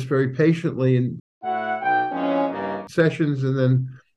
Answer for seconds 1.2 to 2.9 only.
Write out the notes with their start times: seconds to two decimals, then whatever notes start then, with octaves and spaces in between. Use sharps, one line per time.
1.43 A2 E4 F#4 F#5
1.81 B1 G5
2.12 F2 A#2 E3 G#3 C#4
2.49 G2 C#3 E3 A#3 D#5